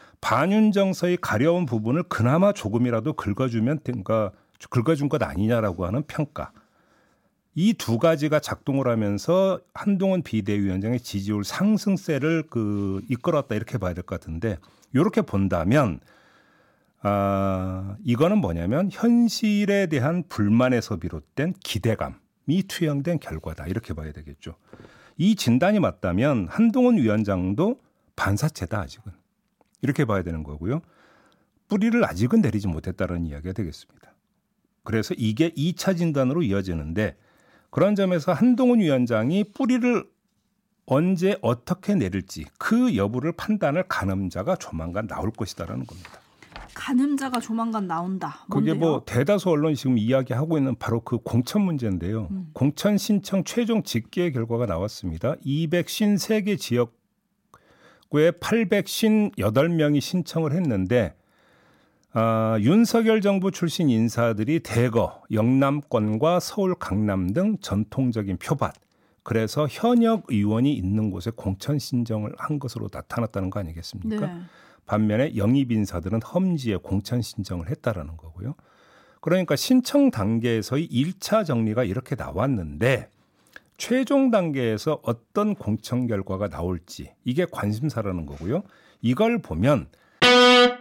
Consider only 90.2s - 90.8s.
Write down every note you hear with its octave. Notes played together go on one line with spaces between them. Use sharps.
B3